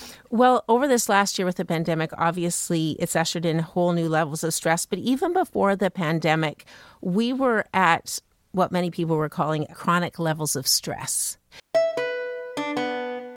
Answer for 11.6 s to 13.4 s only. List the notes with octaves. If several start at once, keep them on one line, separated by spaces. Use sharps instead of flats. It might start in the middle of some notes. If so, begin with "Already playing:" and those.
E5
B4
D4
B3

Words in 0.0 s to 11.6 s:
Well, over this last year with the pandemic, obviously it's ushered in whole new levels of stress. But even before the pandemic, we were at what many people were calling chronic levels of stress.